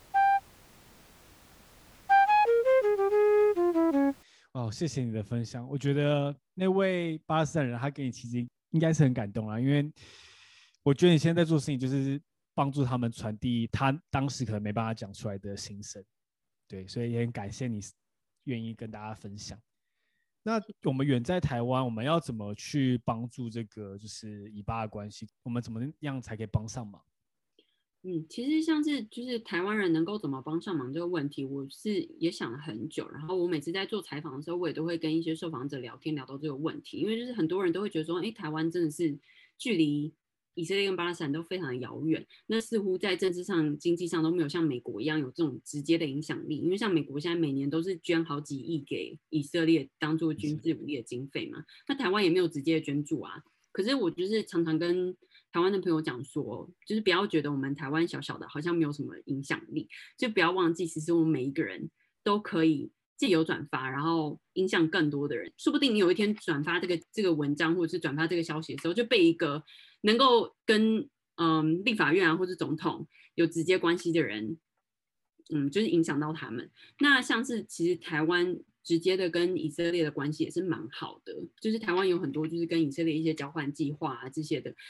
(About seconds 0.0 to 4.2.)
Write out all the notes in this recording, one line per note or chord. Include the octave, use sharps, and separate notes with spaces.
G5
G5
G#5
A#4
C5
G#4
G4
G#4
F4
E4
C#4